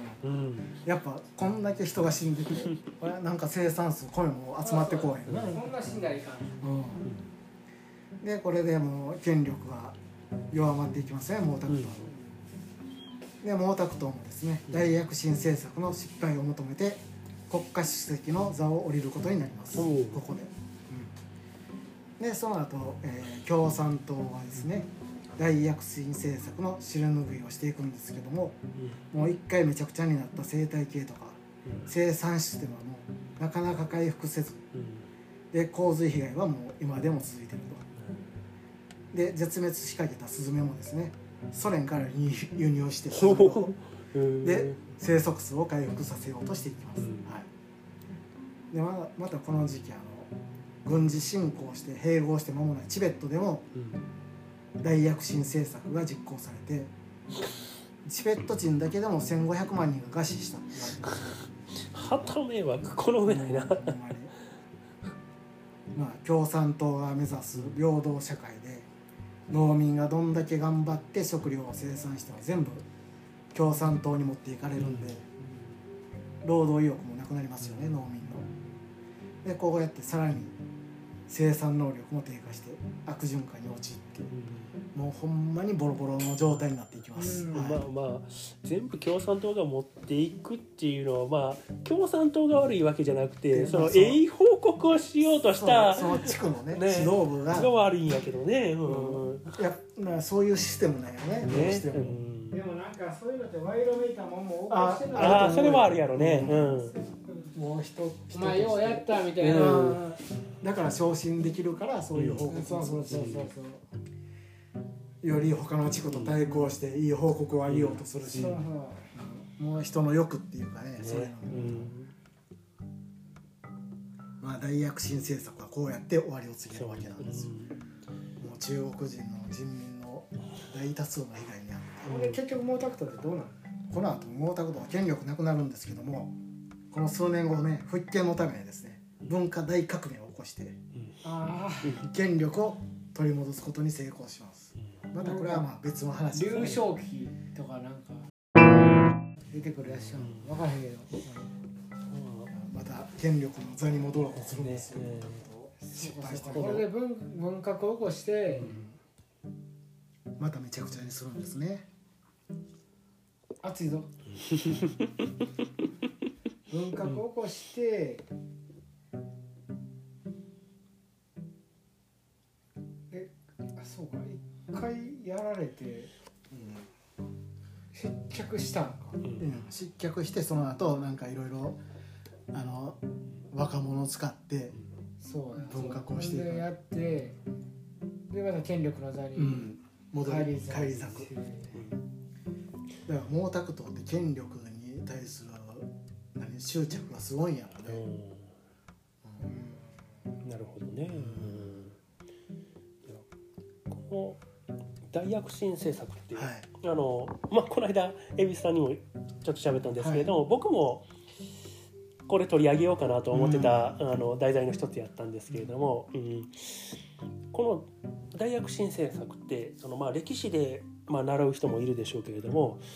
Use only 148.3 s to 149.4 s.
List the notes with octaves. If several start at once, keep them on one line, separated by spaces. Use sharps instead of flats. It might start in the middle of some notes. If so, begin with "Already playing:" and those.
G#1 A#2 E3 B5 D7 E7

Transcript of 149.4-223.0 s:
出てくるやつじゃん分からへんけど、また権力の座に戻ろうとするんですよ、ね。失敗してこれで文文革を起こして、まためちゃくちゃにするんですね。熱いぞ。文革を起こしてえあそうか。一回やられて失脚したんか。うん。失脚してその後なんかいろいろあの若者を使って、そうや。文革をしてやってでまた権力の座にうん、戻り返り咲返り咲く。だから毛沢東って権力に対する何執着がすごいんやろね、うん。なるほどね、この大躍進政策って、はい。あのまあこの間蛭子さんにもちょっと喋ったんですけれども、僕もこれ取り上げようかなと思ってた、あの題材の一つやったんですけれども、うん。この大躍進政策ってそのまあ歴史でまあ習う人もいるでしょうけれども